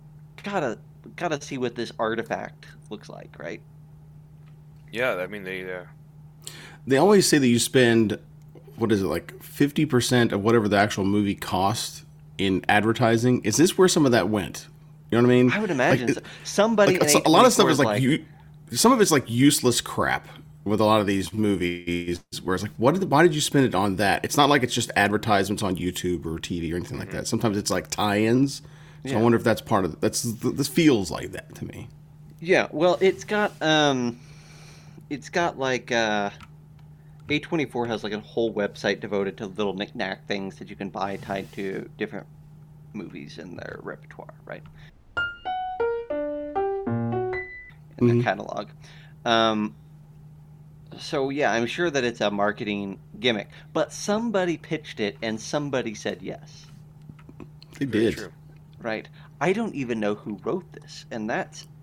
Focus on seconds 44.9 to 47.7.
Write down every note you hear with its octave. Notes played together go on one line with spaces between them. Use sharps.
F6
F#5
A#4
D4
G4
A#2
F#4
B6